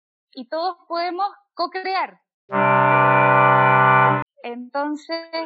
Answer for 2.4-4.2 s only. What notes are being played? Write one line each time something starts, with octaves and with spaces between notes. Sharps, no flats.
C3 G3 D4
B4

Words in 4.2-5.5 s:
Entonces,